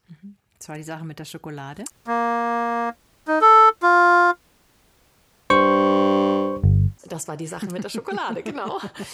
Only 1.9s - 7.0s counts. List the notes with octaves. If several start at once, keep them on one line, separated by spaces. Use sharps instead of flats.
A#3
D#4
A4
F4
G2 C5 C#6
G1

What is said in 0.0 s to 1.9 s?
Mhm. Das war die Sache mit der Schokolade.